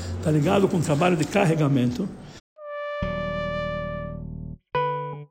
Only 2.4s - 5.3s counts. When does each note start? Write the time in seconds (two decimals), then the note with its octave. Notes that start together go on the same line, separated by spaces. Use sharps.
2.59 D5
3.02 D#1 F#3
4.75 D3 B4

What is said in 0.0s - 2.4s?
está ligado com o trabalho de carregamento.